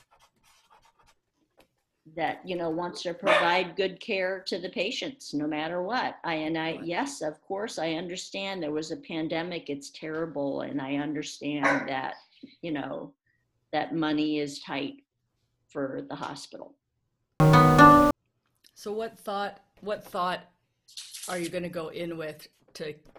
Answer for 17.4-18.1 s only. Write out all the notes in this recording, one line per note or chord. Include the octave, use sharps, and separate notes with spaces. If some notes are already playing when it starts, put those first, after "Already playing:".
Already playing: D#3 F#3
B3
D4